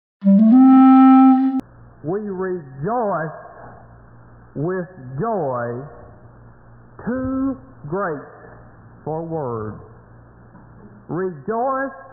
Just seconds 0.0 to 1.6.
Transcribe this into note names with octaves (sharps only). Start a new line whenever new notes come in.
G3
A3
C4